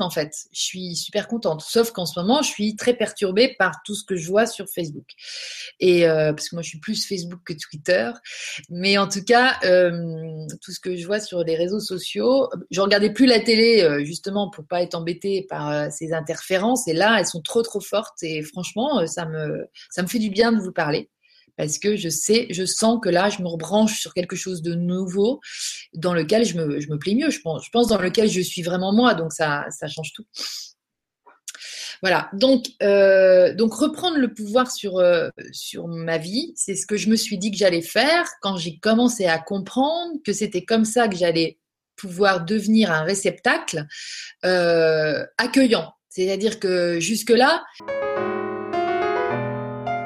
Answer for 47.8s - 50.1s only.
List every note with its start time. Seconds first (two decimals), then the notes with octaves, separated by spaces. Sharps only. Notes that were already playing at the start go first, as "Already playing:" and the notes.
Already playing: A2 G#3 B5
47.88 C#5
48.02 G#4
48.16 A2 G#3 F#4
48.73 F4
48.88 F#4
49.02 G#4
49.16 B4
49.30 B2 G#3 D5
49.87 F5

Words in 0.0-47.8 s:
en fait. Je suis super contente. Sauf qu'en ce moment, je suis très perturbée par tout ce que je vois sur Facebook. Et euh, parce que moi, je suis plus Facebook que Twitter. Mais en tout cas, tout ce que je vois sur les réseaux sociaux, je regardais plus la télé justement pour pas être embêtée par ces interférences. Et là, elles sont trop trop fortes. Et franchement, ça me, ça me fait du bien de vous parler parce que je sais, je sens que là, je me rebranche sur quelque chose de nouveau dans lequel je me, je me plais mieux. Je pense, je pense dans lequel je suis vraiment moi, donc ça, ça change tout. Voilà, donc, euh, donc reprendre le pouvoir sur, euh, sur ma vie, c'est ce que je me suis dit que j'allais faire quand j'ai commencé à comprendre que c'était comme ça que j'allais pouvoir devenir un réceptacle euh, accueillant. C'est-à-dire que jusque-là,